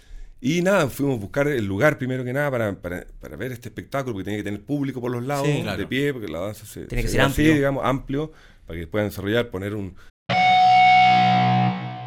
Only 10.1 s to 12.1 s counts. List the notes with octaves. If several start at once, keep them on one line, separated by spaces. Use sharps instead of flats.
B1 F#5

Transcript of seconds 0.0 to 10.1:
Y nada, fuimos a buscar el lugar primero que nada para, para, para ver este espectáculo, porque tenía que tener público por los lados, Sí, claro. de pie, porque la danza se, Tiene que se ser así, amplio. digamos, amplio, para que puedan desarrollar, poner un-